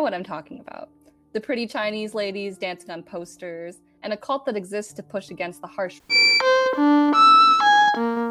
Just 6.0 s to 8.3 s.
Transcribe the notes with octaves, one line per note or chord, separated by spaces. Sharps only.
D7
C5
D4
E6
G#5
A#3